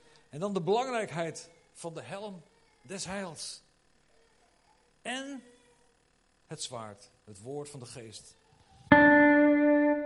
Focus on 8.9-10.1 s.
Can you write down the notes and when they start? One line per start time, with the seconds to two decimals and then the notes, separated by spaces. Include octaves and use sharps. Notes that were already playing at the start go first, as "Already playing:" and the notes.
8.92 D4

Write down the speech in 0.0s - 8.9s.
En dan de belangrijkheid van de helm des heils. En het zwaard, het woord van de geest.